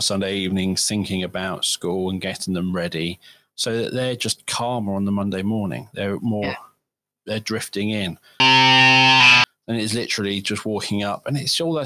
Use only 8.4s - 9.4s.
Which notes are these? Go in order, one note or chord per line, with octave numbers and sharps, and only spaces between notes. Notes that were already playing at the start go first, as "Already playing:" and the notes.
Already playing: C3
B2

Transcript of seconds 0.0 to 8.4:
Sunday evenings thinking about school and getting them ready so that they're just calmer on the Monday morning. They're more, yeah. they're drifting in.